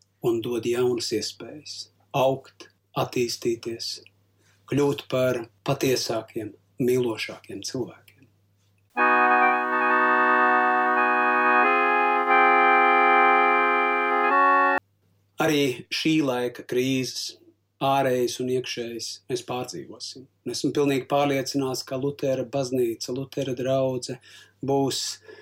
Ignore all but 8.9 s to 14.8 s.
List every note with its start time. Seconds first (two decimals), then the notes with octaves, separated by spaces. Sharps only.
8.96 B3 D#4 F#4 G#5
9.30 G#5
9.41 G5
9.52 G#5
9.72 A5
9.81 G#5
9.89 A5
10.96 G#5
11.63 C4 F4 G#4
12.30 G5
14.23 G#5
14.29 C#4 F#4 A5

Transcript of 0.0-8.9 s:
un dod jaunas iespējas, augt, attīstīties, kļūt par patiesākiem, mīlošākiem cilvēkiem.